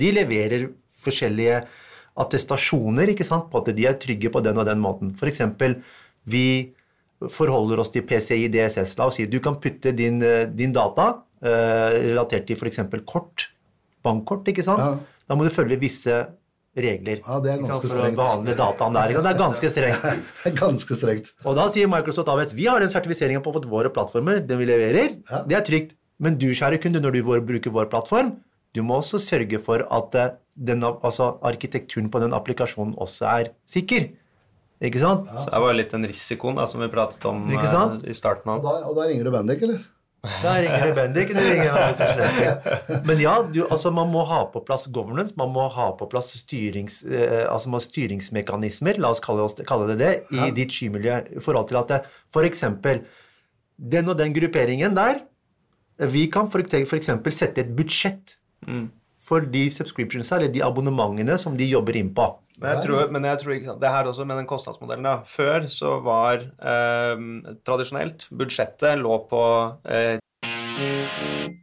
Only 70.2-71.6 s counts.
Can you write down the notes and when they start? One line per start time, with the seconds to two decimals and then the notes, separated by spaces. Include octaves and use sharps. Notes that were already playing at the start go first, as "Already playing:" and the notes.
70.44 A#2
70.77 C#3 F3 G#3
71.17 D2